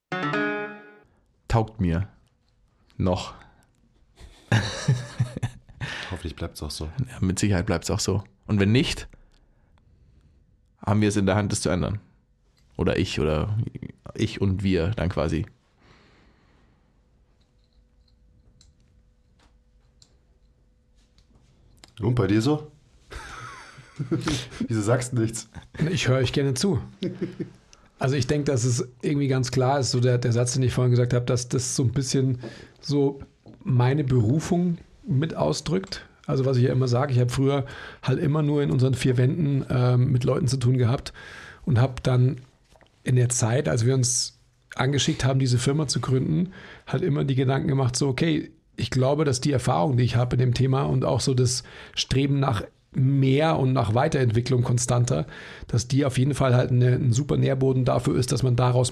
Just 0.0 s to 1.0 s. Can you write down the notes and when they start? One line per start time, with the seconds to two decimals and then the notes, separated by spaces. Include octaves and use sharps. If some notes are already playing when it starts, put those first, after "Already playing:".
0.12 F#3
0.23 D3
0.33 G#3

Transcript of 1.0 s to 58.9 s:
taugt mir noch. Hoffentlich bleibt es auch so. Ja, mit Sicherheit bleibt es auch so. Und wenn nicht, haben wir es in der Hand, das zu ändern. Oder ich oder ich und wir dann quasi. Und bei dir so? Wieso sagst du nichts? Ich höre euch gerne zu. Also ich denke, dass es irgendwie ganz klar ist, so der, der Satz, den ich vorhin gesagt habe, dass das so ein bisschen so meine Berufung mit ausdrückt. Also was ich ja immer sage, ich habe früher halt immer nur in unseren vier Wänden ähm, mit Leuten zu tun gehabt und habe dann in der Zeit, als wir uns angeschickt haben, diese Firma zu gründen, halt immer die Gedanken gemacht, so okay, ich glaube, dass die Erfahrung, die ich habe in dem Thema und auch so das Streben nach mehr und nach Weiterentwicklung konstanter, dass die auf jeden Fall halt eine, ein super Nährboden dafür ist, dass man daraus